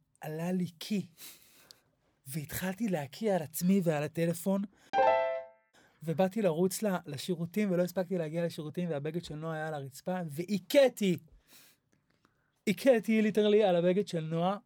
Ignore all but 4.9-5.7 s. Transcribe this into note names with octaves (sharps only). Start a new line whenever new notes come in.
C5 E5 G5 A5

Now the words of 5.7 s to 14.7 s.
ובאתי לרוץ ל- לשירותים, ולא הספקתי להגיע לשירותים, והבגד של נועה היה על הרצפה, והקאתי. הקאתי literally על הבגד של נועה.